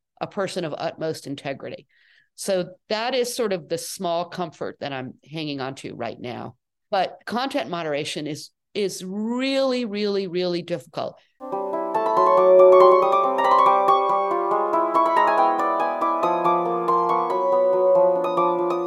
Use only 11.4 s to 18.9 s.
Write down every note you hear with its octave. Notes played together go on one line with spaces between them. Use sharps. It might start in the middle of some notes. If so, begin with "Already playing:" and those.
Already playing: C4 D4
G3
E4
A3 A5
B5
F#3 C6
C#6
F#3 D6
F#3 D6
C#6
G3 C6
C#6
G3 D#6
D6
C4
A#5
C4 B5
C6
C#6
G3 D6
G3 C#6
G3
F4
G#3
E4
E4 C#6
B5
G#3 A#5
G#5
B3 G5
B3 D5
B3 G#5
E4 D6
F3 D#6
F3 D6
A#3
A#3 C6
B3 C#6
F#3 B5
B3
F#3
F3
D4
D#6
F3 D6
F3
D#6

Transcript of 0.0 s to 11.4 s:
a person of utmost integrity. So that is sort of the small comfort that I'm hanging on to right now. But content moderation is is really, really, really difficult.